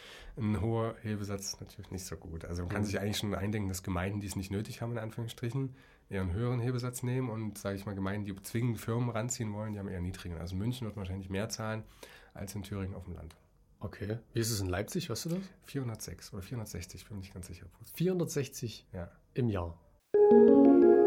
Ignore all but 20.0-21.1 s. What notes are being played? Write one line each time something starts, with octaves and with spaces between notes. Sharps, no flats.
G#4
A#3
C#4
F4
G#4